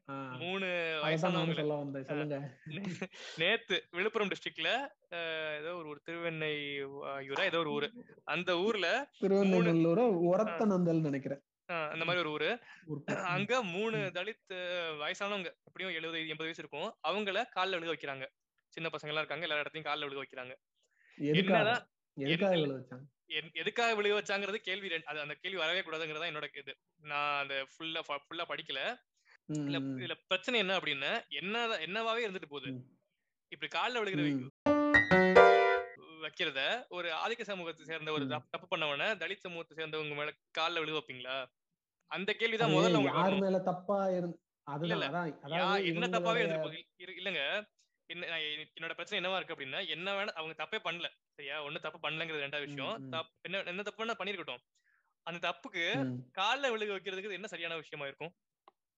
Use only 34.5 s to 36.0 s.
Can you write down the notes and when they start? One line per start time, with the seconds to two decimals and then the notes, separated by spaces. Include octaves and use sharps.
34.66 D4
34.94 A#6 B6
35.11 F#3
35.35 G4 A#4 B4 D5 F5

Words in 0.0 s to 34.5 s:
மூணு வயசானவங்க சொல்ல வந்தேன் சொல்லுங்க. நேத்து விழுப்புரம் டிஸ்ட்ரிக்ட்ல ஏதோ ஒரு ஊர் திருவெண்ணை ஆகியூரா ஏதோ ஒரு ஊரு. அந்த ஊர்ல திருவண்ணூர உரத்தனந்தல் நினைக்கிறேன். அந்த மாதிரி ஒரு ஊரு. அங்க மூணு தலித் வயசானவங்க எப்படியும் எழுபது எண்பது வயசு இருக்கும். அவங்கள கால்ல விழுக வைக்கிறாங்க. சின்ன பசங்க எல்லாம் இருக்காங்க எல்லா இடத்தையும் கால்ல விழுக வைக்கிறாங்க. எதுக்காக விழுக வச்சாங்கிறது கேள்வி அது அந்த கேள்வி வரவே கூடாதுங்கிறதா என்னோட இது. நான் அந்த ஃபுல்லா ஃபுல்லா படிக்கல. இதுல பிரச்சனை என்ன அப்படின்னா என்ன என்னவாவே இருந்துட்டு போகுது. இப்படி கால்ல விழுகிற